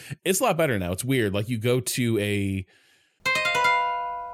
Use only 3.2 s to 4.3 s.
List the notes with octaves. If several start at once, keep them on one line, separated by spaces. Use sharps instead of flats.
C5
D#5
F5
B4
F5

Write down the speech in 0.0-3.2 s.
it's a lot better now. It's weird. Like you go to a,